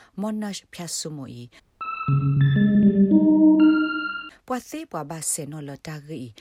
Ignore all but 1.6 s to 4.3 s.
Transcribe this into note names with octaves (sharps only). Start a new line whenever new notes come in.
E6
C#3
A6
G#3
G3
D#4
F6